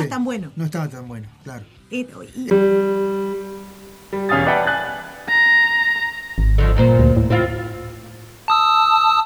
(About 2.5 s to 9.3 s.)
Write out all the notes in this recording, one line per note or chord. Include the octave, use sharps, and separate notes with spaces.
G3
G3
E1 C#4 F5 G#5 D#6 A6
B4 D5 E5 F#5 G5 A5
G#5 F#6 A6
A#5
G#1
D3 D#3 F3
G2 A#2 C5
D2
A2
A2 C4 E4 F4
A5 D#6 E6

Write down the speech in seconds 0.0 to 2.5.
no es tan bueno. No estaba tan bueno, claro. Eh, y,